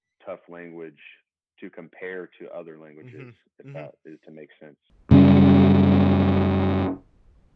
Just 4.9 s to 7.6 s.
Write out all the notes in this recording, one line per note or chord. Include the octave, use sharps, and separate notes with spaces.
F#2 C#3 G3 C#4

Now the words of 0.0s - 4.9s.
tough language to compare to other languages, Mhm, if mhm. that is to make sense.